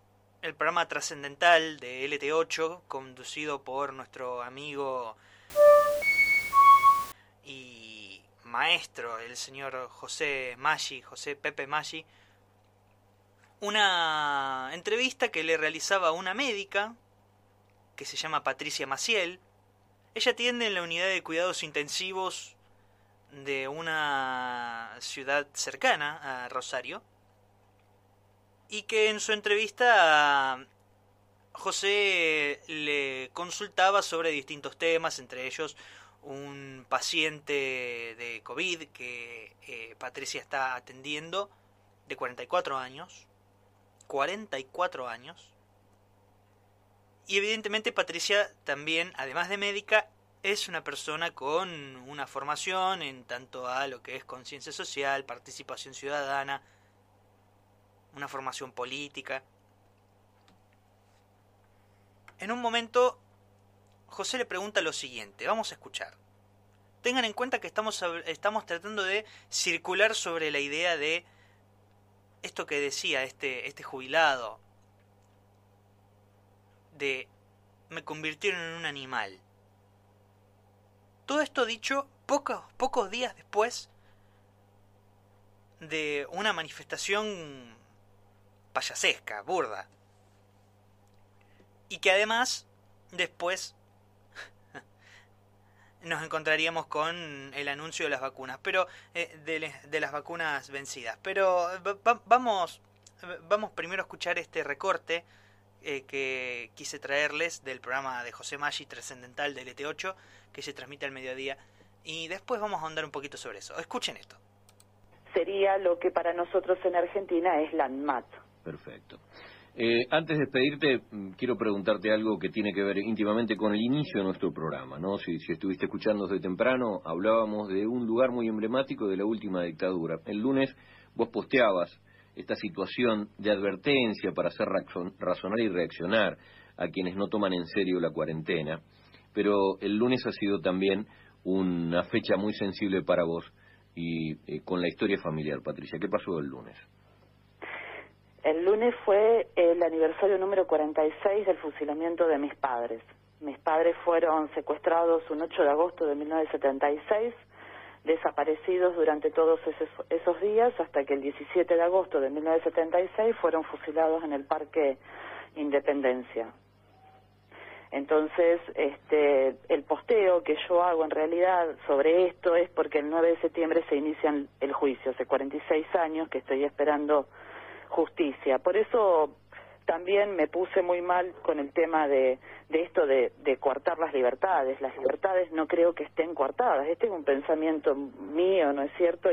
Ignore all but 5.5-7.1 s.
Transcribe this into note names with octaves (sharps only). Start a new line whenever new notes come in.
D5
C#7
C#6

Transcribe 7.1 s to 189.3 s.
y maestro, el señor José Maggi, José Pepe Maggi, una entrevista que le realizaba una médica que se llama Patricia Maciel. Ella atiende en la unidad de cuidados intensivos de una ciudad cercana a Rosario y que en su entrevista José le consultaba sobre distintos temas, entre ellos un paciente de COVID que eh, Patricia está atendiendo de 44 años, 44 años, y evidentemente Patricia también, además de médica, es una persona con una formación en tanto a lo que es conciencia social, participación ciudadana, una formación política. En un momento, José le pregunta lo siguiente, vamos a escuchar. Tengan en cuenta que estamos, estamos tratando de circular sobre la idea de esto que decía este, este jubilado, de me convirtieron en un animal. Todo esto dicho pocos, pocos días después de una manifestación payasesca, burda. Y que además después nos encontraríamos con el anuncio de las vacunas, pero eh, de, las vacunas vencidas. Pero vamos, vamos primero a escuchar este recorte eh, que quise traerles del programa de José Maggi Trascendental del ET8, que se transmite al mediodía, y después vamos a andar un poquito sobre eso. Escuchen esto. Sería lo que para nosotros en Argentina es la ANMAT. Perfecto. Eh, antes de despedirte, mm, quiero preguntarte algo que tiene que ver íntimamente con el inicio de nuestro programa, ¿no? Si, si estuviste escuchando desde temprano, hablábamos de un lugar muy emblemático de la última dictadura. El lunes vos posteabas esta situación de advertencia para hacer razonar y reaccionar a quienes no toman en serio la cuarentena, pero el lunes ha sido también una fecha muy sensible para vos y eh, con la historia familiar, Patricia. ¿Qué pasó el lunes? El lunes fue el aniversario número 46 del fusilamiento de mis padres. Mis padres fueron secuestrados un 8 de agosto de 1976, desaparecidos durante todos esos, días hasta que el 17 de agosto de 1976 fueron fusilados en el Parque Independencia. Entonces, este, el posteo que yo hago en realidad sobre esto es porque el 9 de septiembre se inicia el juicio, hace 46 años que estoy esperando justicia. Por eso también me puse muy mal con el tema de, de esto de, de coartar las libertades. Las libertades no creo que estén coartadas. Este es un pensamiento mío, ¿no es cierto?